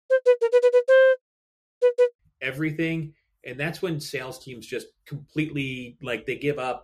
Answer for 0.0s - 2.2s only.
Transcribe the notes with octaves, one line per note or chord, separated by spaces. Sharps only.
C5
B4
A#4
B4
B4
B4
C5
B4
B4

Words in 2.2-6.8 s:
everything. And that's when sales teams just completely like they give up.